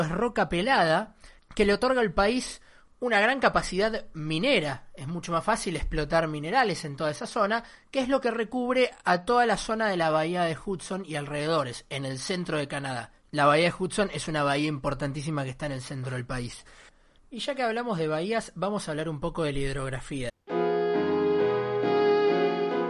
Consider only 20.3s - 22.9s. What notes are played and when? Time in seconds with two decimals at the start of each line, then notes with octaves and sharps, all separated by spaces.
20.49 F3 B3 F4 G#4
20.94 F2 D#3 G#3
21.38 B2 G#3 B3
21.83 D#3 F#3 A#3 C#4 G#4
22.27 F3 A#3 C#4 F#4
22.71 F3 B3